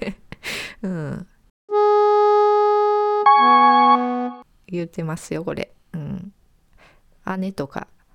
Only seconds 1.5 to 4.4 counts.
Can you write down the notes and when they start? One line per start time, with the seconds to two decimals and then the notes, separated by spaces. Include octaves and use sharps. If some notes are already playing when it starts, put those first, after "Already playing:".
1.71 G#4
3.26 G#5 C#6
3.39 B3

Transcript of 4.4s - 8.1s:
言ってますよ、これ。うん。姉とか